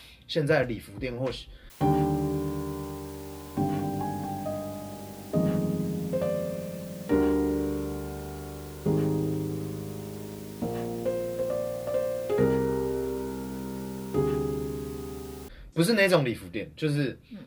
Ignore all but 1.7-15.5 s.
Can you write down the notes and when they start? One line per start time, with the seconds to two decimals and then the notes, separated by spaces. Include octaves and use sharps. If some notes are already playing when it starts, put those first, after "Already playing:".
1.81 D#2 D3 G3 G5
3.57 G#1 G2 D3 G3 G5
3.79 G5
4.00 G#5
4.23 G5
4.46 D#5
5.33 G1 F2 D#3 G#3 D#5
6.13 C5
6.21 D5
7.09 D2 D3 G3 A#4
8.86 G#1 G#2 D#3 G3 G#4
10.62 A#1 A#2 F3 A#4
11.05 C5
11.39 C5
11.50 D5
11.87 D5
11.94 C5
12.29 G#4
12.38 C2 C3 G3 A#4
14.14 D2 C3 G3 G#4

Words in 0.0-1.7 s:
现在礼服店，或是